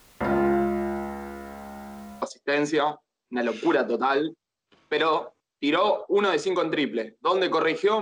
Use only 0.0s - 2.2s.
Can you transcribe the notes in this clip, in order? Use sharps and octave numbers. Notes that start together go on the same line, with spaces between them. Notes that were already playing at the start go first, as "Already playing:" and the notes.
C#2 F4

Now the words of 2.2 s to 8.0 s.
asistencias, una locura total, pero tiró uno de cinco en triple. Donde corrigió,